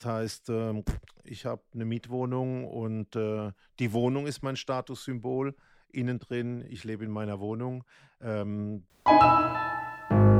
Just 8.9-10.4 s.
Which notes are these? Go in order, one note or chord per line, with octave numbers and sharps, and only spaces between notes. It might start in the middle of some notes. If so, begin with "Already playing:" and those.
D#4 G#5 B5
E6
A5
G#1